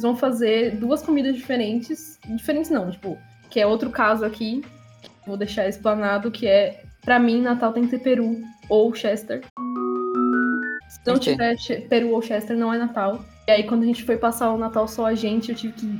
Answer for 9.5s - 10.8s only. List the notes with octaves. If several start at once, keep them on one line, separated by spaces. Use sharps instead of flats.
B3 C#6
F#4 D#6
F#4 D#6
B3 E6
A4 F#6
F#6
D#4
A6